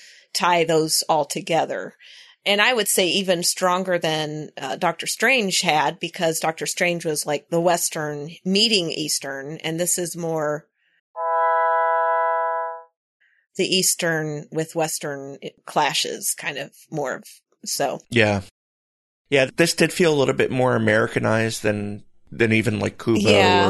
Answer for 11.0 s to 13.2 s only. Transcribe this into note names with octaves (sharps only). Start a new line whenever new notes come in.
B4 E5 G#5